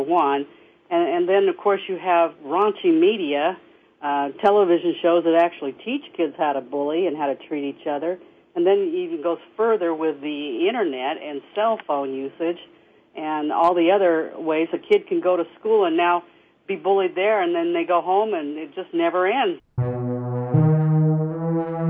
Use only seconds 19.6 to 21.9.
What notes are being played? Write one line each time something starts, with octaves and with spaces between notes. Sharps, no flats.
B2
D#3
E3